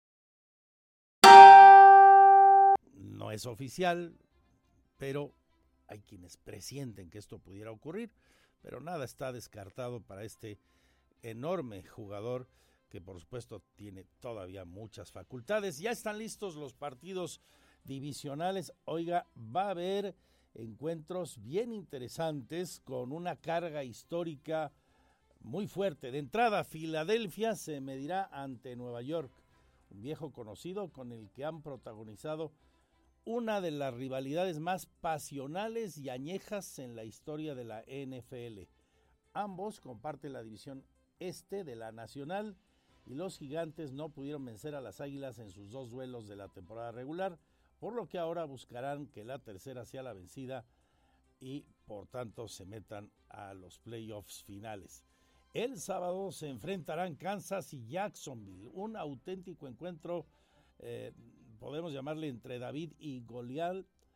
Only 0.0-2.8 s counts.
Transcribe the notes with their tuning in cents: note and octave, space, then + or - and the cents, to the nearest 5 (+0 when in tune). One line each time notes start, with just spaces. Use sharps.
G4 +0 A#5 +0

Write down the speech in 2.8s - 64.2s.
No es oficial, pero hay quienes presienten que esto pudiera ocurrir, pero nada está descartado para este enorme jugador que por supuesto tiene todavía muchas facultades. Ya están listos los partidos divisionales. Oiga, va a haber encuentros bien interesantes con una carga histórica muy fuerte. De entrada, Filadelfia se medirá ante Nueva York, un viejo conocido con el que han protagonizado una de las rivalidades más pasionales y añejas en la historia de la NFL. Ambos comparten la división este de la Nacional y los gigantes no pudieron vencer a las Águilas en sus dos duelos de la temporada regular, por lo que ahora buscarán que la tercera sea la vencida y por tanto se metan a los playoffs finales. El sábado se enfrentarán Kansas y Jacksonville, un auténtico encuentro, eh, podemos llamarle entre David y Goliath.